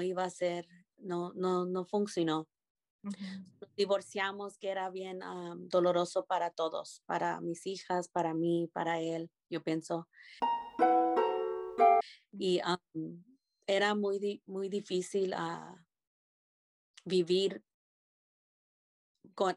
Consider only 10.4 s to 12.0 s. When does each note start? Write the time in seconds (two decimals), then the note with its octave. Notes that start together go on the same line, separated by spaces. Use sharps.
10.42 A#5
10.79 E4 B4 F#5
11.16 F#4 A4 C5 A#5
11.78 G4 A4 F5 G5